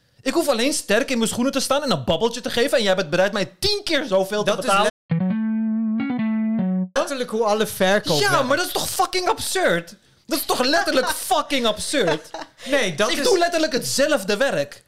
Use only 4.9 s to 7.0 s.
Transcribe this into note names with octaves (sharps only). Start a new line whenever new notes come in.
E3
F#3
A3
C#4
B3
A3
F#3